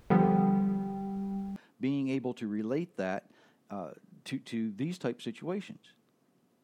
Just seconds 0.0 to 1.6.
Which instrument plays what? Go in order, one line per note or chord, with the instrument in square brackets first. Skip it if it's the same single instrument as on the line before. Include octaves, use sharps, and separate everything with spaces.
[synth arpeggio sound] D3 F3 B3 [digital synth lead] G3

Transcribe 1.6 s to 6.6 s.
being able to relate that uh, to to these type situations.